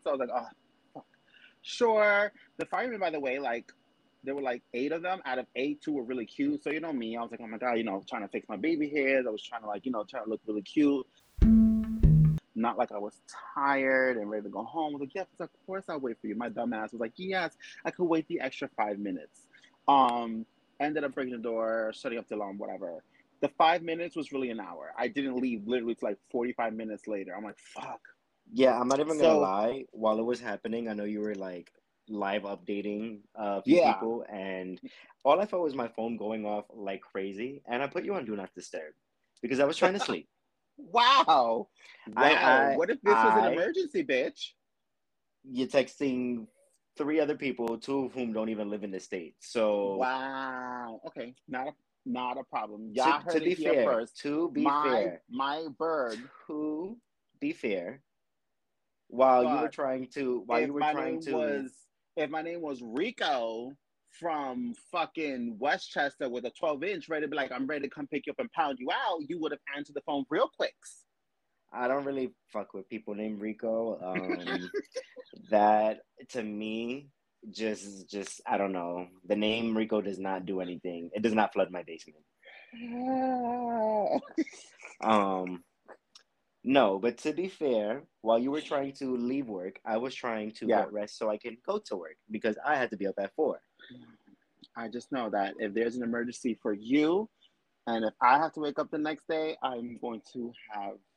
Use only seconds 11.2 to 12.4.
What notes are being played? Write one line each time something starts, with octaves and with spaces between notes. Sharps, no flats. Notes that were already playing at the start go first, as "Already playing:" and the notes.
A3
D#3